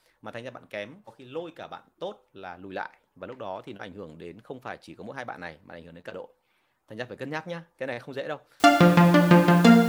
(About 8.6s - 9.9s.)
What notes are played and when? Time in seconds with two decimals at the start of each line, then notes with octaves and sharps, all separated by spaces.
8.64 D4 F5
8.80 F3
8.97 F3
9.14 D4
9.31 F3
9.48 F3
9.65 A#3 F5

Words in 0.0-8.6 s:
mà thành ra bạn kém, có khi lôi cả bạn tốt là lùi lại. Và lúc đó thì nó ảnh hưởng đến không phải chỉ có mỗi hai bạn này, mà ảnh hưởng đến cả đội. Thành ra phải cân nhắc nhá, cái này không dễ đâu.